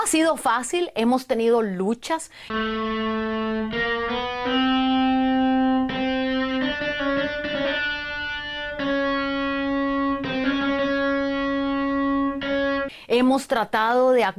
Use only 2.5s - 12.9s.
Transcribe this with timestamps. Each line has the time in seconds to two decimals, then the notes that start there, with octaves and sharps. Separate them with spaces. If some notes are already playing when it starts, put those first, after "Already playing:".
Already playing: A3
3.73 A#3
4.09 B3
4.45 C4
5.90 C4
6.62 D4
6.81 D4
6.99 C#4
7.17 D4
7.45 D4
7.55 C#4
7.65 D4
8.80 C#4
10.25 C4
10.44 C#4
10.61 C#4
10.79 C#4
12.43 C#4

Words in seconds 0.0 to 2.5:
ha sido fácil, hemos tenido luchas,